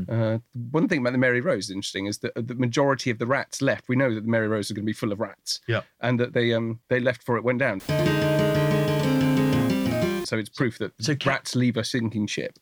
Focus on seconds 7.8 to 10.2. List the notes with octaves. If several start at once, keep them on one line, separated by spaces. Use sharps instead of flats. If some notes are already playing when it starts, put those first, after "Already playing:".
D3 D#4
F4
G#3 D#4
D3
G#3
D3
G#3
D3
D4
G#3 C4
D3
G#3
A#2
G3
A#2
D#4
G3 F4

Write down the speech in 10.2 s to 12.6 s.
So it's proof that So cat- rats leave a sinking ship.